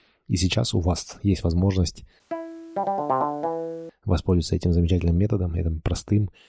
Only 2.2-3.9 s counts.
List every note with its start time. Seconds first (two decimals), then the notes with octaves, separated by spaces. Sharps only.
2.31 E4
2.76 G3
2.87 G3
2.98 D3
3.10 C3
3.21 D3
3.43 E3